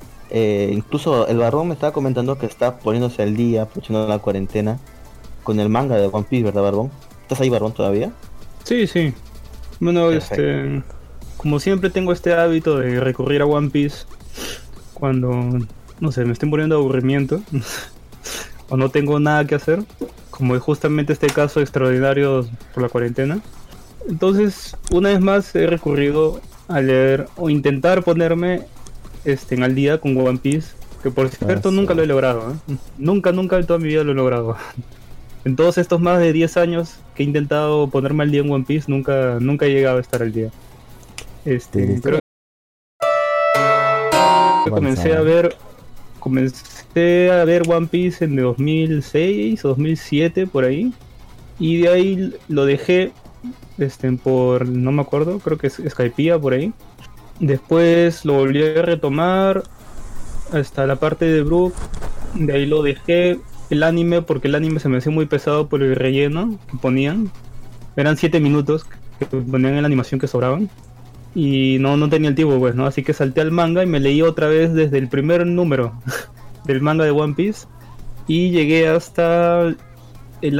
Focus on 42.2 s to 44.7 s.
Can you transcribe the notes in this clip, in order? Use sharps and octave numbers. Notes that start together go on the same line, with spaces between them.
D5 E5
C#3 A3 A4
F3 F#3 C4 D#4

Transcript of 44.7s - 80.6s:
que comencé a ver comencé a ver One Piece en 2006 o 2007 por ahí y de ahí lo dejé este por no me acuerdo, creo que es Skypiea por ahí. Después lo volví a retomar hasta la parte de Brook, de ahí lo dejé el anime porque el anime se me hacía muy pesado por el relleno que ponían. Eran 7 minutos que ponían en la animación que sobraban. Y no, no tenía el tiempo, pues, ¿no? Así que salté al manga y me leí otra vez desde el primer número del manga de One Piece. Y llegué hasta el